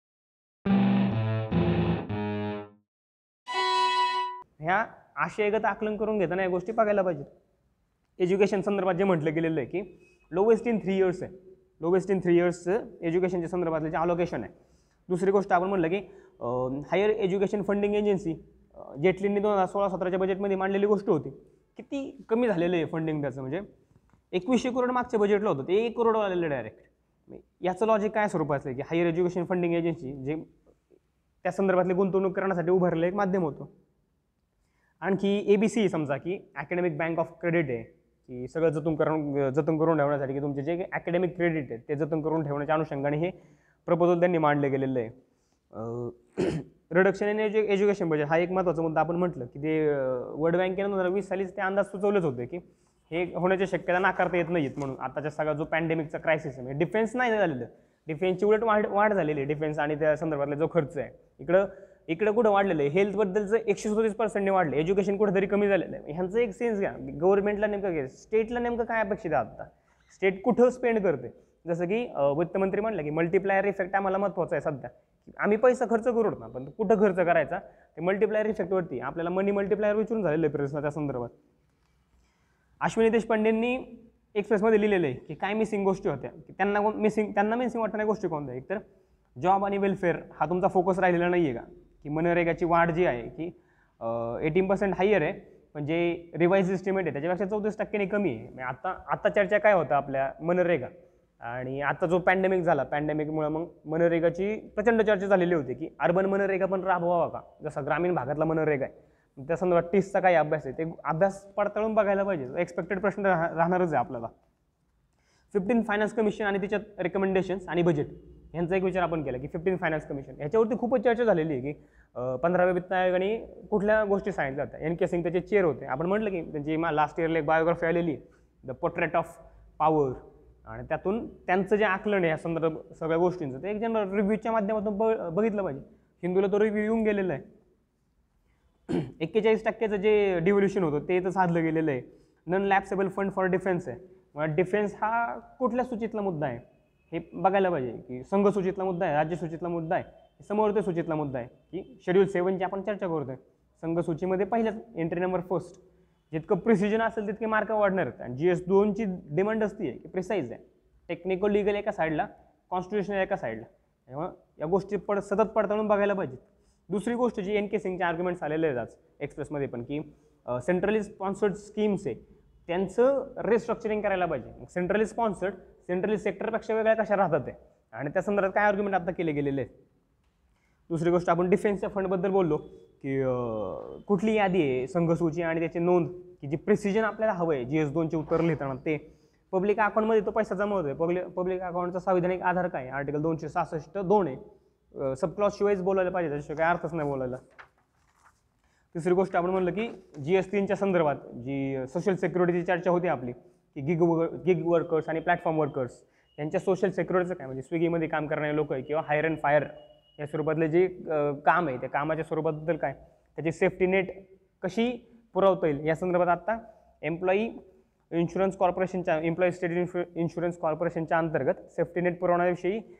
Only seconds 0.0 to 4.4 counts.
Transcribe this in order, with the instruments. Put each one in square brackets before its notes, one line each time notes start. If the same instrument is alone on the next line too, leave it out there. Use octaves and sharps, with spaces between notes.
[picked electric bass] B2 G3
A2
E2 A2 E3 F3
G#2
[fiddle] F#4 B5